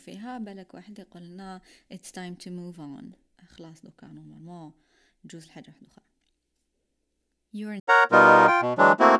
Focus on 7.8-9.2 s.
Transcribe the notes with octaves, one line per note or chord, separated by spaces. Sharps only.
A#4 C#5 F#5 A#5
B2 G3 B3 D#4 F4 A#4
F4 G5
B2
E3 F#3 G#3 D4
A3 A#3 C4 E4 F#4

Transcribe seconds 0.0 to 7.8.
فيها بالك واحد يقول لنا it's time to move on. خلاص donc normalement جوز لحاجة واحدة أخرى. You're